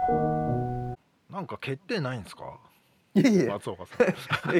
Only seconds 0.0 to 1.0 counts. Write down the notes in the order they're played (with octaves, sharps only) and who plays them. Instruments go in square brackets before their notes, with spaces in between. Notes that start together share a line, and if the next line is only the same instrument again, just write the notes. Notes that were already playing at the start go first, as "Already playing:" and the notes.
Already playing: [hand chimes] F#5
[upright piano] D#3 A#3
B2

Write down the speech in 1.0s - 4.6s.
なんか決定ないんですか？いやいや、松岡さん。